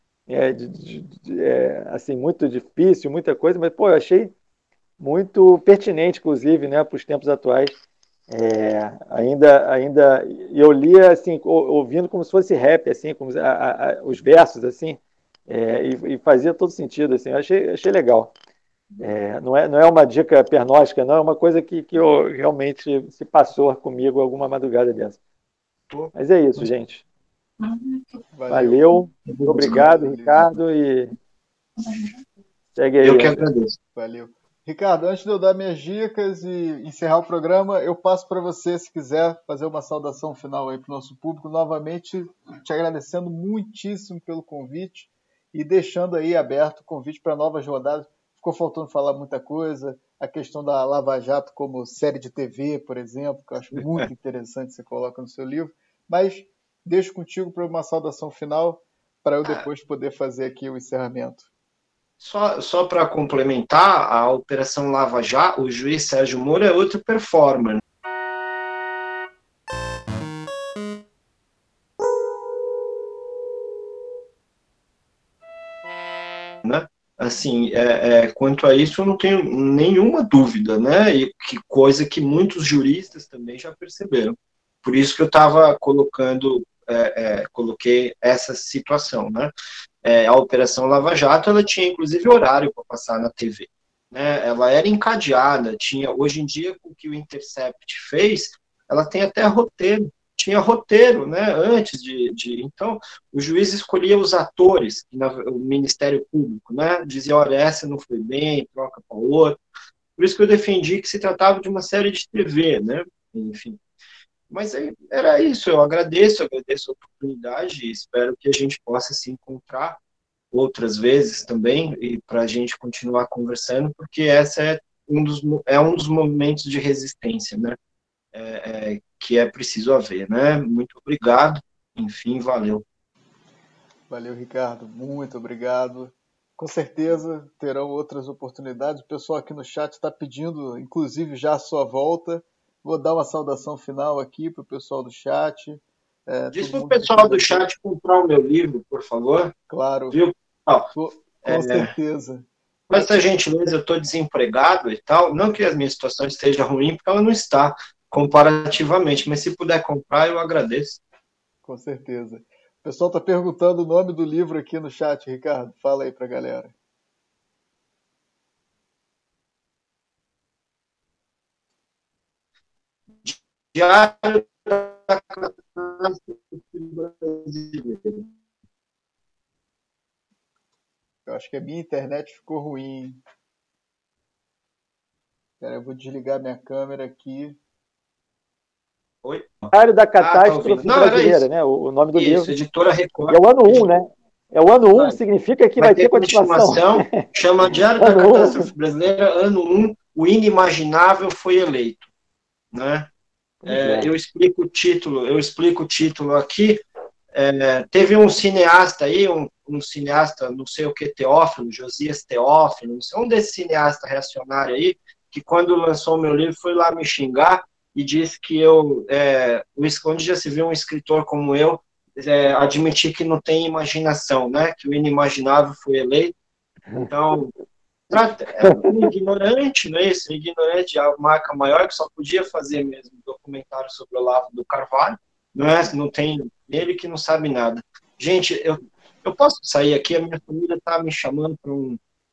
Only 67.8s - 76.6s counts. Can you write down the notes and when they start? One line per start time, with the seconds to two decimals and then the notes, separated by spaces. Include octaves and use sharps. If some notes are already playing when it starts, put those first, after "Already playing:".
68.04 F#4 D#5 F#5 A#5
69.68 A#1 C5 A5
70.07 F#2 A2
70.21 D#3
70.47 C#5
70.76 G#3
72.00 G#4 A#4 B4
75.46 E5
75.85 F3 B5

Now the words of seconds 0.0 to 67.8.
é, de, de, de, é, assim, muito difícil, muita coisa, mas pô, eu achei muito pertinente, inclusive, né, para os tempos atuais. É, ainda, ainda, eu lia assim, ouvindo como se fosse rap, assim, como a, a, os versos, assim, é, e, e, fazia todo sentido, assim, eu achei, achei legal. É, não, é, não é uma dica pernóstica, não, é uma coisa que, que eu, realmente se passou comigo alguma madrugada dessa. Mas é isso, gente. Valeu, Valeu. obrigado, Ricardo, e segue aí. Eu que agradeço. Valeu. Ricardo, antes de eu dar minhas dicas e encerrar o programa, eu passo para você, se quiser, fazer uma saudação final aí para o nosso público, novamente te agradecendo muitíssimo pelo convite e deixando aí aberto o convite para novas rodadas. Ficou faltando falar muita coisa, a questão da Lava Jato como série de TV, por exemplo, que eu acho muito interessante você coloca no seu livro, mas deixo contigo para uma saudação final para eu depois poder fazer aqui o encerramento. Só, só para complementar, a Operação Lava Jato, o juiz Sérgio Moro é outro performer,